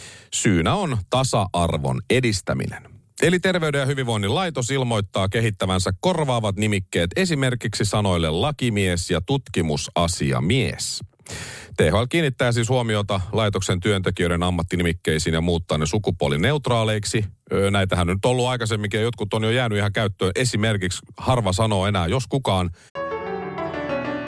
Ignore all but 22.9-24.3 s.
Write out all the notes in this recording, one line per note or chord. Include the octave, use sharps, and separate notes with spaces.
E2 C#5
A4
F#3
G4
D3 G4
E4
E2
D4
B2 C#4
D4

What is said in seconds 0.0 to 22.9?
Syynä on tasa-arvon edistäminen. Eli Terveyden ja hyvinvoinnin laitos ilmoittaa kehittävänsä korvaavat nimikkeet esimerkiksi sanoille lakimies ja tutkimusasiamies. THL kiinnittää siis huomiota laitoksen työntekijöiden ammattinimikkeisiin ja muuttaa ne sukupuolineutraaleiksi. Näitähän on nyt ollut aikaisemminkin ja jotkut on jo jäänyt ihan käyttöön. Esimerkiksi harva sanoo enää, jos kukaan,